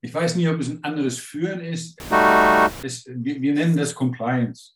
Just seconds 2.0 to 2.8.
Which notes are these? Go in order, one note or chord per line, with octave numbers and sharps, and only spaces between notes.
G3 A3 D#4 F#4